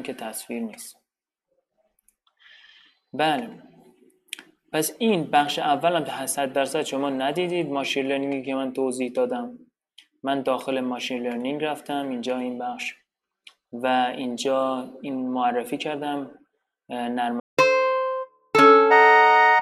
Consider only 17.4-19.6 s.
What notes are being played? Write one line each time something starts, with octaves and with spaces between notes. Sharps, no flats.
C5
C#4 A4
D#5 F#5 A#5